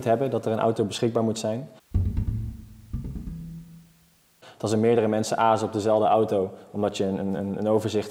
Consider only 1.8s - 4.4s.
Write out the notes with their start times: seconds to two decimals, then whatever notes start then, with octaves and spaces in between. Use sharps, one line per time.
1.94 F#2
2.05 G2
2.17 G2
2.27 A2
2.93 B2
3.04 C3
3.15 D#3
3.27 E3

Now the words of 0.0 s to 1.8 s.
hebben dat er een auto beschikbaar moet zijn.